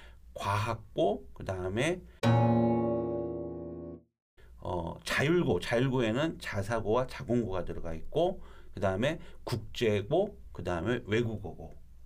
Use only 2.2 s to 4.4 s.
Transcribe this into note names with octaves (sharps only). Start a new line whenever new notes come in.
E2 A#2 C#4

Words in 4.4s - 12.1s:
어, 자율고, 자율고에는 자사고와 자공고가 들어가 있고 그 다음에 국제고, 그 다음에 외국어고.